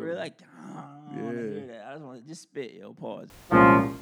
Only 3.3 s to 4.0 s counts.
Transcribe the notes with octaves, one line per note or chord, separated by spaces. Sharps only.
C2 A#2 F3 G#3 C#4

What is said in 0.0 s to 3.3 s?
it. like, "Ah, I Yeah. hear that. I just want to just spit, yo, pause.